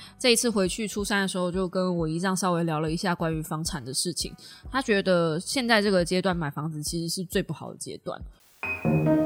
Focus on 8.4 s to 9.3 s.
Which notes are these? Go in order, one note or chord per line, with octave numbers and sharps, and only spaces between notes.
D#7
D#2
D#4